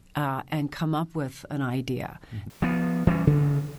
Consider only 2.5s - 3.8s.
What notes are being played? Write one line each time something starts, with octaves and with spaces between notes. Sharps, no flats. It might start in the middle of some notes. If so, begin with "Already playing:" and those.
F3 B3
E3 G3 C#4
A1 C#3